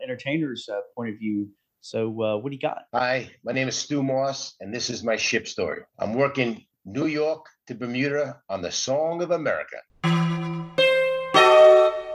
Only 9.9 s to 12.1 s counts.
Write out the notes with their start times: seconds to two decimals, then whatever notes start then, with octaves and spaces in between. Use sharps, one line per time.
10.04 E3
10.78 C5
11.34 F#4 A4 D#5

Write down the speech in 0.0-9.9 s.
entertainer's uh, point of view. So uh, what do you got? Hi, my name is Stu Moss, and this is my ship story. I'm working New York to Bermuda on the Song of America,